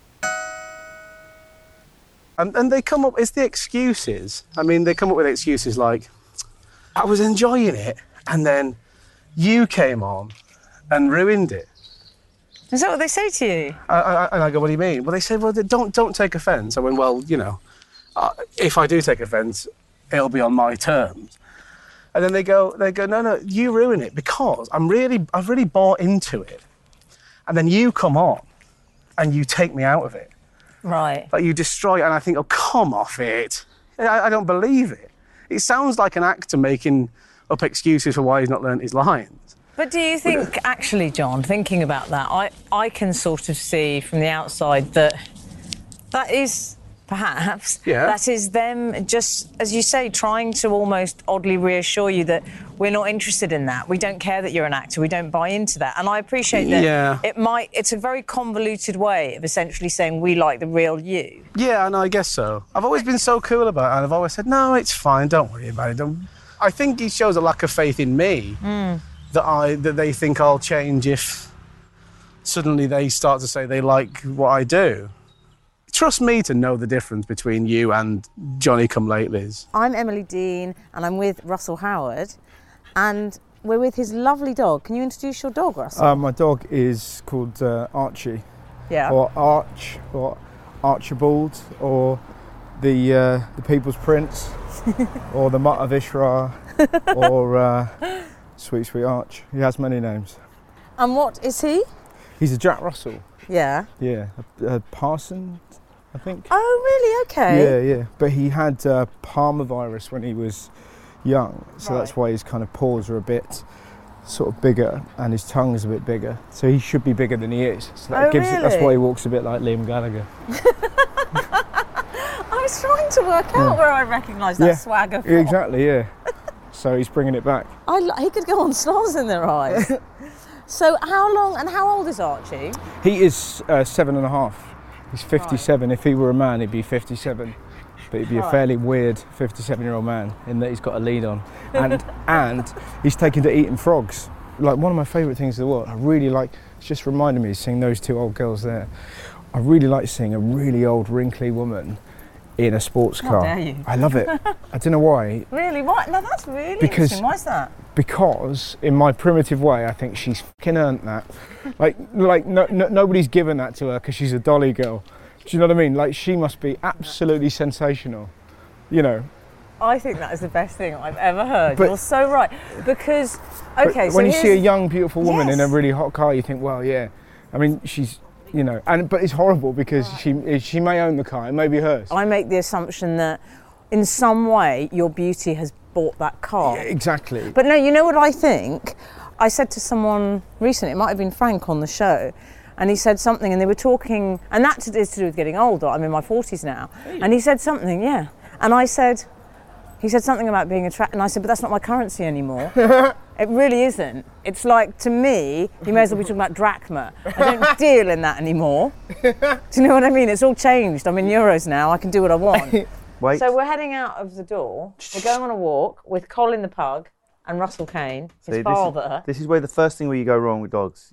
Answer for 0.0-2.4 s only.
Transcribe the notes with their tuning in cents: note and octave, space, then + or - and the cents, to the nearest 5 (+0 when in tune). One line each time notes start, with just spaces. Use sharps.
D#4 +35 F#5 +0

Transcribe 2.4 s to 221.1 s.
And, and they come up, it's the excuses. I mean, they come up with excuses like, I was enjoying it and then you came on and ruined it. Is that what they say to you? I, I, and I go, what do you mean? Well, they say, well, don't, don't take offence. I went, well, you know, uh, if I do take offence, it'll be on my terms. And then they go, they go, no, no, you ruin it because I'm really, I've really bought into it. And then you come on and you take me out of it. Right. Like you destroy it. And I think, oh, come off it. I, I don't believe it. It sounds like an actor making up excuses for why he's not learnt his lines. But do you think, actually, John, thinking about that, I, I can sort of see from the outside that that is perhaps Yeah. that is them just as you say trying to almost oddly reassure you that we're not interested in that we don't care that you're an actor we don't buy into that and i appreciate that Yeah. it might it's a very convoluted way of essentially saying we like the real you Yeah, and I guess so. I've always been so cool about it, and I've always said, no, it's fine, don't worry about it. Don't... I think he shows a lack of faith in me hmm. that I that they think I'll change if suddenly they start to say they like what I do. Trust me to know the difference between you and Johnny Come Latelys. i'm emily dean and i'm with russell howard and we're with his lovely dog can you introduce your dog russell Uh, my dog is called uh, Archie, yeah or Arch, or Archibald, or the uh, the People's Prince, or the Mutt of Ishra, or uh, Sweet Sweet Arch. He has many names. and what is he He's a Jack Russell. yeah Yeah, a, a parson, I think. oh really okay Yeah, yeah. But he had uh, parvovirus when he was young, so that's why his kind of paws are a bit sort of bigger and his tongue is a bit bigger. So he should be bigger than he is. So that Oh, gives it, that's why he walks a bit like Liam Gallagher. I was trying to work out where I recognise that Yeah. swagger from. Yeah, exactly, yeah. so he's bringing it back. I, he could go on stars in their eyes. so how long and how old is Archie? He is uh, seven and a half. He's 57. If he were a man, he'd be 57. But he'd be a fairly weird 57 year old man in that he's got a lead on. And, and he's taken to eating frogs. Like one of my favourite things in the world. I really like, it's just reminded me of seeing those two old girls there. I really like seeing a really old, wrinkly woman in a sports How car. dare you. I love it. I don't know why. Really? What? No, that's really Because- interesting. Why is that? because in my primitive way I think she's fucking earned that like like no, no, nobody's given that to her because she's a dolly girl do you know what I mean like she must be absolutely sensational you know I think that is the best thing I've ever heard. But- You're so right. Because okay, so when you see a young beautiful woman in a really hot car you think well yeah I mean she's you know and but it's horrible because she eh, she may own the car it may be hers I make the assumption that in some way your beauty has bought that car. exactly But no, you know what I think? I said to someone recently, it might have been Frank on the show, and he said something, and they were talking, and that is to do with getting older. I'm in my 40s now. And he said something, yeah. And I said, he said something about being attracted, and I said, but that's not my currency anymore. it really isn't. It's like, to me, you may as well be talking about drachma. I don't deal in that anymore. Do you know what I mean? It's all changed. I'm in euros now. I can do what I want. Wait. So we're heading out of the door. We're going on a walk with Colin the pug and Russell Kane, his See, this is- father. This is where the first thing where you go wrong with dogs.